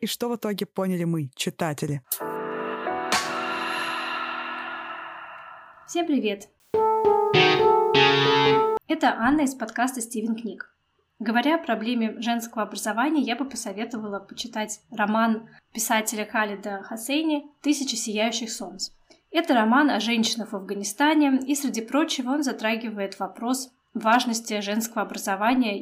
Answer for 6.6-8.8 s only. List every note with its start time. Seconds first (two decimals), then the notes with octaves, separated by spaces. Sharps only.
6.74 A4
7.05 G#4
7.35 D#3 F#4
7.59 A4
7.65 G#4
7.95 C#3 G#4
8.26 A4
8.46 A4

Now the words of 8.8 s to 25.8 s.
Это Анна из подкаста «Стивен Книг». Говоря о проблеме женского образования, я бы посоветовала почитать роман писателя Халида Хасейни «Тысяча сияющих солнц». Это роман о женщинах в Афганистане, и, среди прочего, он затрагивает вопрос важности женского образования